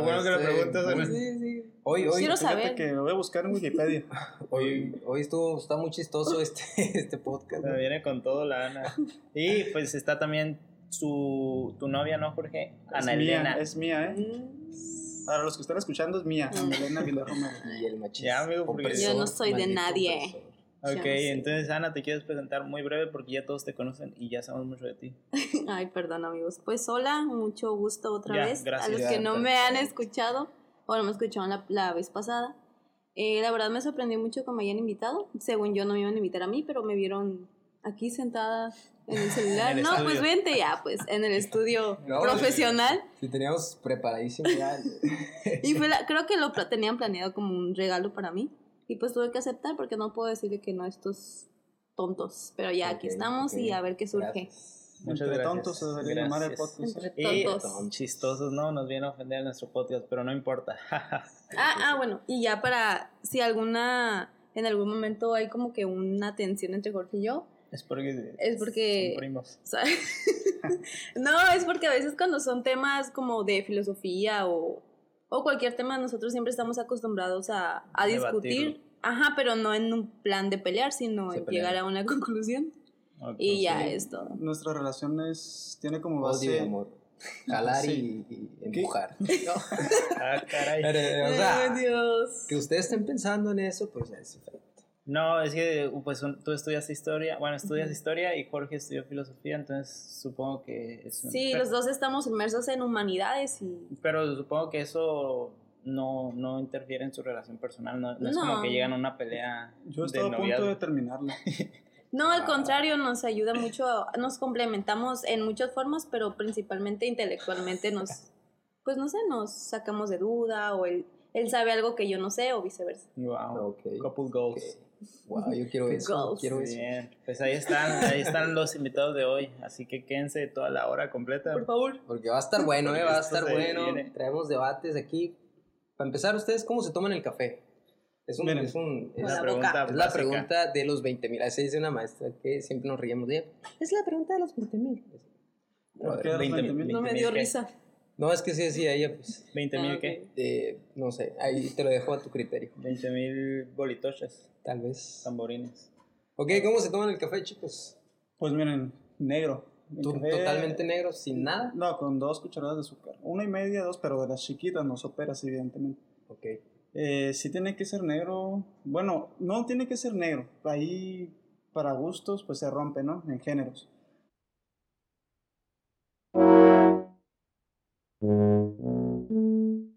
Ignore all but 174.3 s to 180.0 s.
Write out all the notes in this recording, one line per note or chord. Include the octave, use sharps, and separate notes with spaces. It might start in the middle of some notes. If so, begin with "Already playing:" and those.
F#2 F#3 A#3 E4
G#2
B1
A3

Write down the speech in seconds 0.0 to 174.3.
bueno que lo preguntas, Ana. Sí, sí. Hoy, hoy, Quiero Fíjate saber. que lo voy a buscar en Wikipedia. hoy, hoy estuvo, está muy chistoso este, este podcast. Me viene con todo la Ana. Y pues está también su, tu novia, ¿no, Jorge? Es Ana mía, Elena. es mía, ¿eh? Mm, Para los que están escuchando, es mía. Ana Elena Aguilar Romero. Y el machismo. Ya, amigo, porque- Yo no soy de nadie. opresor. Ok, entonces Ana, te quieres presentar muy breve porque ya todos te conocen y ya sabemos mucho de ti. Ay, perdón amigos. Pues hola, mucho gusto otra Ya, vez. gracias. a los Ya, que no me han escuchado o no me escucharon la, la vez pasada. Eh, la verdad me sorprendió mucho que me hayan invitado. Según yo no me iban a invitar a mí, pero me vieron aquí sentada en el celular. En el no, estudio. pues vente ya, pues en el estudio No, profesional. Si teníamos preparadísimo ya. Y fue la- creo que lo tenían planeado como un regalo para mí. Y pues tuve que aceptar porque no puedo decirle que no a estos tontos. Pero ya aquí estamos y a ver qué surge. Gracias. Muchas Entre gracias. tontos se debería llamar el podcast. Entre Y tontos. chistosos, ¿no? Nos viene a ofender en nuestro podcast, pero no importa. Ah, ah, bueno, y ya para si alguna, en algún momento hay como que una tensión entre Jorge y yo, es porque... Es porque- son primos. o sea, no, es porque a veces cuando son temas como de filosofía o, o cualquier tema, nosotros siempre estamos acostumbrados a, a discutir, Debatirlo. ajá, pero no en un plan de pelear, sino Se en pelean. llegar a una conclusión. Y ya Sí. es todo. Nuestra relación es, tiene como base. Odio y amor. Jalar Sí. y, y empujar. Ah, caray. Pero, o sea, Ay, Dios. que ustedes estén pensando en eso, pues es diferente. No, es que pues un- tú estudias historia, bueno, estudias historia y Jorge estudió filosofía, entonces supongo que es un- Sí, pero, los dos estamos inmersos en humanidades y pero supongo que eso no, no interfiere en su relación personal, no, no es como que llegan a una pelea Yo de estaba a punto de terminarla. No, al Ah. contrario, nos ayuda mucho, nos complementamos en muchas formas, pero principalmente intelectualmente nos, pues no sé, nos sacamos de duda o él, él sabe algo que yo no sé o viceversa. Wow, Ok. couple goals. Wow, yo quiero eso. Goals. Quiero eso. Bien, pues ahí están, ahí están los invitados de hoy, así que quédense toda la hora completa. favor. Porque va a estar bueno, ¿eh? Va a estar bueno. viene. Traemos debates aquí. Para empezar, ¿ustedes cómo se toman el café? Es un... Miren, es un es, la Una pregunta es la pregunta de los 20 mil. Así dice una maestra que siempre nos reíamos de ella. Es la pregunta de los 20 mil. ¿Por qué a los 20 20 mil? No me 20,000 dio risa. No, es que sí decía ella, pues... 20 mil Ah, qué? eh, no sé, ahí te lo dejo a tu criterio. 20 mil bolitochas, Tal vez. tamborines. Ok, ¿cómo se toman el café, chicos? Pues miren, negro. El ¿Tú- café- Totalmente negro, sin nada. No, con dos cucharadas de azúcar. Una y media, dos, pero de las chiquitas, no soperas, evidentemente. Ok. Eh, sí tiene que ser negro. Bueno, no tiene que ser negro. Ahí, para gustos, pues se rompe, ¿no? En géneros.